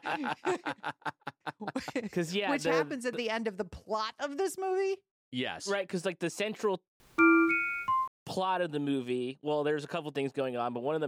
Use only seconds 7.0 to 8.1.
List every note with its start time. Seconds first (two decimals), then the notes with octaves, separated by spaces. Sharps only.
7.18 E4 D6 F6 D7
7.48 F6 C#7 D#7
7.88 C6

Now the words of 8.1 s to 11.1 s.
plot of the movie, well, there's a couple things going on, but one of the